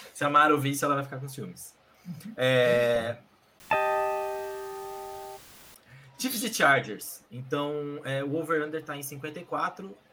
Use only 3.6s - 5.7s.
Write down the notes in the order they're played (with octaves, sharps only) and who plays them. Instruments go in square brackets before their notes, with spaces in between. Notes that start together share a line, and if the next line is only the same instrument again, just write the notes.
[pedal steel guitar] G4 D#5 A5